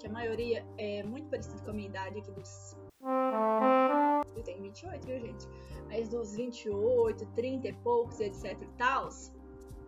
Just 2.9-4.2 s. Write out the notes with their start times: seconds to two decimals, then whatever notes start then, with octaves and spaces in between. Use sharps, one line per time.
3.03 C4
3.31 A3
3.60 C4
3.89 D4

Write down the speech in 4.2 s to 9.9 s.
Eu tenho 28, viu, gente? Mas dos 28, 30 e poucos, etc e tal.